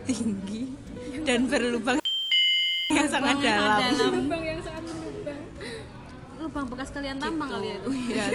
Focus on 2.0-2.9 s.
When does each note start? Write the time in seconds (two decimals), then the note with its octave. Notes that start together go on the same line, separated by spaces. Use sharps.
2.05 G7
2.31 C7 F#7